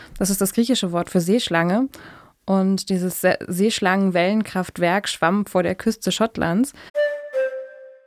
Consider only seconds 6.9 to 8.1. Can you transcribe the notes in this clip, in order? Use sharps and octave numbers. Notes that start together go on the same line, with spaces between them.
D5
C5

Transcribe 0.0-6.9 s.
Das ist das griechische Wort für Seeschlange. Und dieses Seeschlangenwellenkraftwerk schwamm vor der Küste Schottlands.